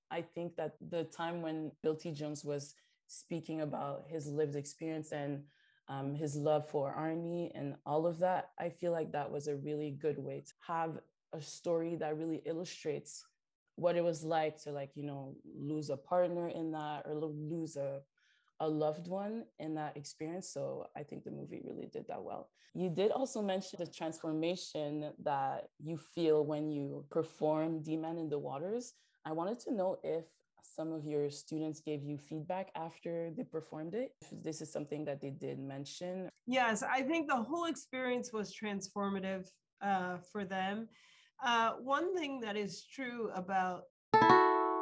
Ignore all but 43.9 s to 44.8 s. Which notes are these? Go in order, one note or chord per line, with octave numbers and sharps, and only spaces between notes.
A4
E4
F#4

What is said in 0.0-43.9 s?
I think that the time when Bill T. Jones was speaking about his lived experience and um, his love for Arnie and all of that, I feel like that was a really good way to have a story that really illustrates what it was like to like you know lose a partner in that or lose a a loved one in that experience. So I think the movie really did that well. You did also mention the transformation that you feel when you perform D-Man in the Waters. I wanted to know if some of your students gave you feedback after they performed it. This is something that they did mention. Yes, I think the whole experience was transformative uh, for them. Uh, one thing that is true about